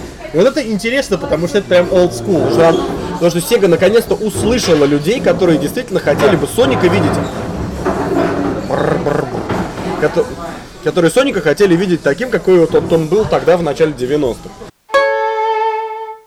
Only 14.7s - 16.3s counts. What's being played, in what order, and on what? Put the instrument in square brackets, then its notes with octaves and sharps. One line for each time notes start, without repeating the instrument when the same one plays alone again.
[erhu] A4 [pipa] C#5